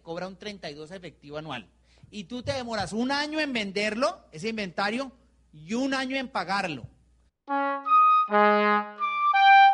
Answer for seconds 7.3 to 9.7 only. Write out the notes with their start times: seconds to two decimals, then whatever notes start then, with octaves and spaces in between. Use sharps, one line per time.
7.48 C#4
7.86 D#6
8.31 G#3
9.00 D6
9.34 G5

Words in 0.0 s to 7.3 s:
cobra un 32 efectivo anual y tú te demoras un año en venderlo, ese inventario, y un año en pagarlo.